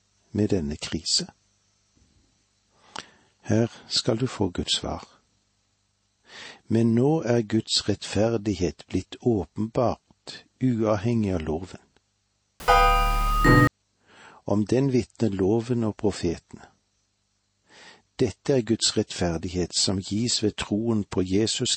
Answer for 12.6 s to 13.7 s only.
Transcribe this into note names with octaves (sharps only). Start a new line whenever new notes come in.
D1 B4 F5 G5 D#6
G#2 B2 D3 A#6